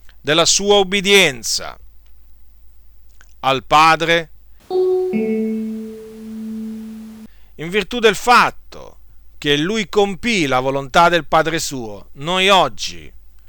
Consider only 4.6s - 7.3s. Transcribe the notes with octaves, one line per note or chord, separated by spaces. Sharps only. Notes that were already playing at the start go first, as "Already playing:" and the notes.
F#4
A3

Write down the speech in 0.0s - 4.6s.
della sua obbedienza al Padre,